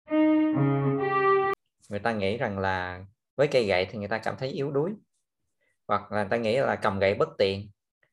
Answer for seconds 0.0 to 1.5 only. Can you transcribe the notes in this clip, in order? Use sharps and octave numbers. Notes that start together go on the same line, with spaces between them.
D#4
C#3
G4